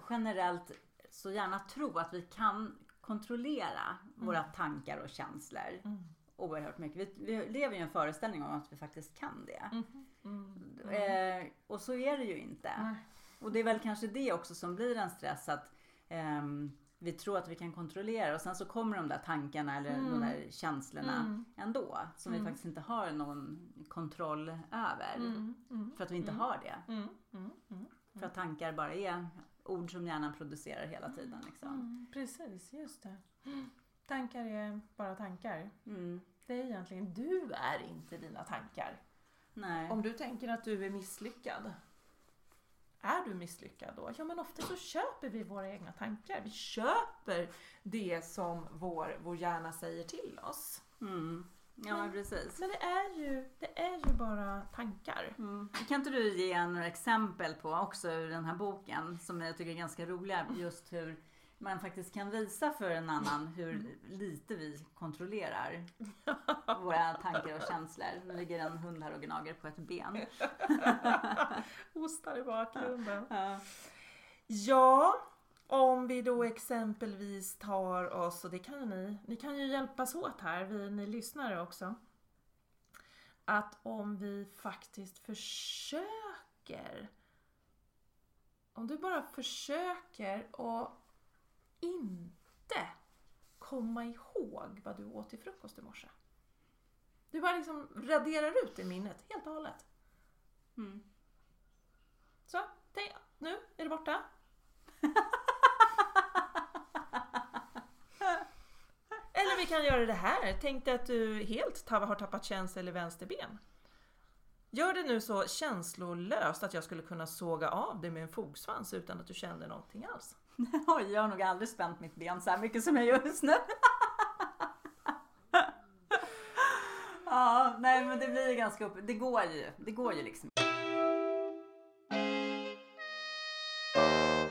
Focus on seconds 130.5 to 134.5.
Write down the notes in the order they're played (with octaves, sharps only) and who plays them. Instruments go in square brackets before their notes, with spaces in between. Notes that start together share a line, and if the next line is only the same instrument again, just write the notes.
[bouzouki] E4 G4 E5
[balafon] G#3 E5 [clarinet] C#4 [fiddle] G#4 C5
[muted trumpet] D#5
[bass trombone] D#2 [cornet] C5 [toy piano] C#5 E5 D6